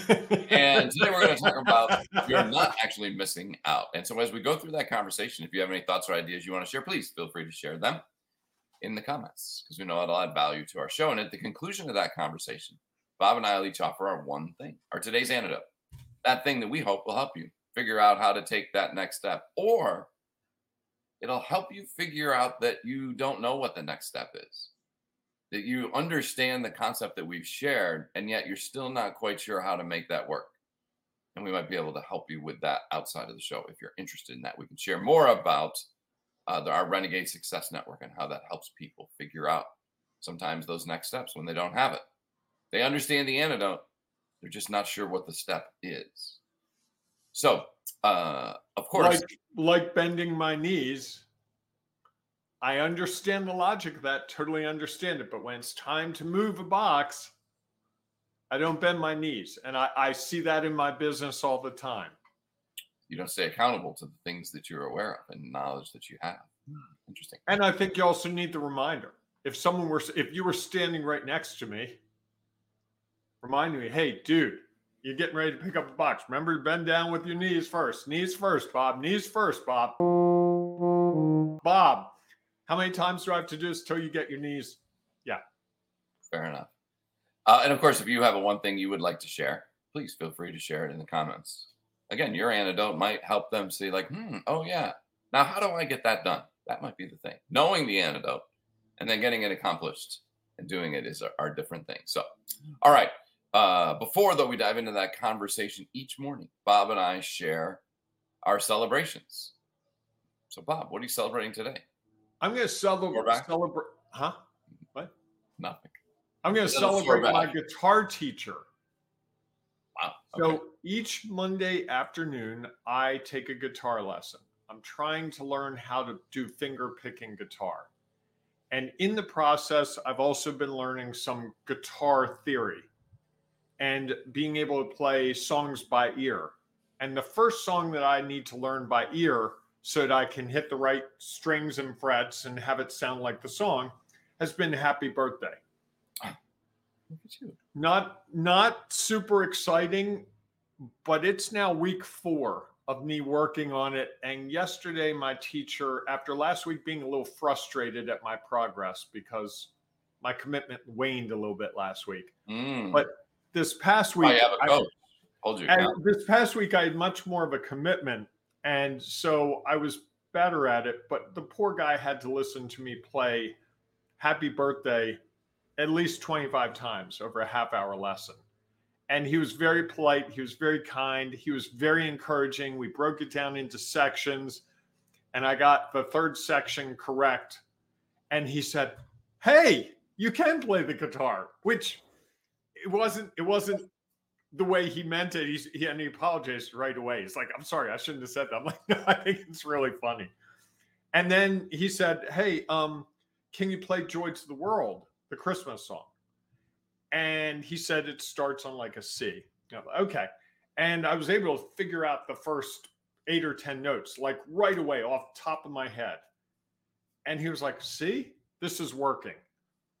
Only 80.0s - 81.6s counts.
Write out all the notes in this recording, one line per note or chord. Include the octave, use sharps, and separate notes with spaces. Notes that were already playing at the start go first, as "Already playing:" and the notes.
Already playing: F3
F3
D#3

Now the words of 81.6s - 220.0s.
Bob, how many times do I have to do this till you get your knees? Yeah. Fair enough. Uh, and of course, if you have a one thing you would like to share, please feel free to share it in the comments. Again, your antidote might help them see, like, hmm, oh yeah. Now, how do I get that done? That might be the thing. Knowing the antidote and then getting it accomplished and doing it is are, different things. So, all right. Uh, before though we dive into that conversation each morning, Bob and I share our celebrations. So, Bob, what are you celebrating today? I'm going to celebrate. Celebrate, huh? What? Nothing. I'm going to celebrate my guitar teacher. Wow. Okay. So each Monday afternoon, I take a guitar lesson. I'm trying to learn how to do finger picking guitar. And in the process, I've also been learning some guitar theory and being able to play songs by ear. And the first song that I need to learn by ear so that I can hit the right strings and frets and have it sound like the song has been Happy Birthday. Look at you. Not not super exciting, but it's now week four of me working on it. And yesterday, my teacher, after last week being a little frustrated at my progress because my commitment waned a little bit last week, mm. but this past week, I, Hold you. this past week, I had much more of a commitment, and so I was better at it. But the poor guy had to listen to me play "Happy Birthday" at least 25 times over a half hour lesson. And he was very polite. He was very kind. He was very encouraging. We broke it down into sections, and I got the third section correct. And he said, Hey, you can play the guitar, which it wasn't, it wasn't the way he meant it. He's, he, and he apologized right away. He's like, I'm sorry, I shouldn't have said that. I'm like, no, I think it's really funny. And then he said, Hey, um, can you play Joy to the World? the Christmas song. And he said it starts on like a C. Okay. And I was able to figure out the first eight or 10 notes, like right away off top of my head. And he was like, see, this is working.